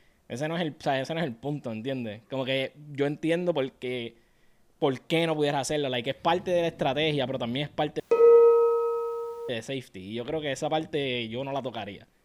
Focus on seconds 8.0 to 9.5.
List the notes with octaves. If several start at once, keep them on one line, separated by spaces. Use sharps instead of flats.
A#4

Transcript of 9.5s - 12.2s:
de safety. Y yo creo que esa parte yo no la tocaría.